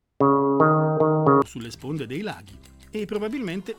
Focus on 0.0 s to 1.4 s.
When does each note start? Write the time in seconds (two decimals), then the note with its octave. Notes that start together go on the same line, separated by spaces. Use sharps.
0.20 C#3
0.60 D#3
1.00 D#3
1.26 C#3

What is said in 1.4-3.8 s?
sulle sponde dei laghi e probabilmente